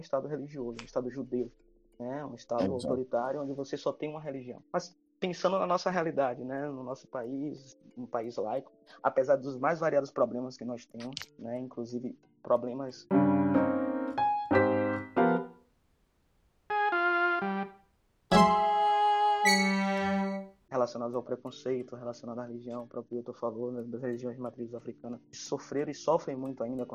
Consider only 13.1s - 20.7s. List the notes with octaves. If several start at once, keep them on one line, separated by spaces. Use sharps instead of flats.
G2 C#3 G3
A#3 C4 C#4 D#4 A#4
G#5
G#2 C4 G4 C5 B6
F3 B3 F4 G4 A#4 F5
G#4
F4
G3
F#3 G#3 G#4 E5 C6
G3 B6 C#7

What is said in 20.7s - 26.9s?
relacionados ao preconceito, relacionados à religião, o próprio Vitor falou, né, das religiões de matriz africana, sofreram e sofrem muito ainda com